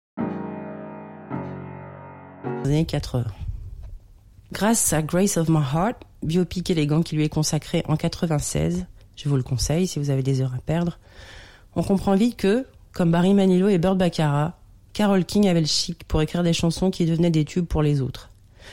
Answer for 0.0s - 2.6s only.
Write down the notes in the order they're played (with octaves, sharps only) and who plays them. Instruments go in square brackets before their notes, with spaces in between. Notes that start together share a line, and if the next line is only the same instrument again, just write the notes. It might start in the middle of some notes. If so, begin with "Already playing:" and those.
[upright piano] F#1 F#2 D#3 G#3
F#1 F#2 C#3
C#3 A#3 C#4 F#4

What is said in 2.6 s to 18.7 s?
années 80. Grâce à Grace of My Heart, biopic élégant qui lui est consacré en 96, je vous le conseille si vous avez des heures à perdre, on comprend vite que, comme Barry Manilow et Burt Baccarat, Carole King avait le chic pour écrire des chansons qui devenaient des tubes pour les autres.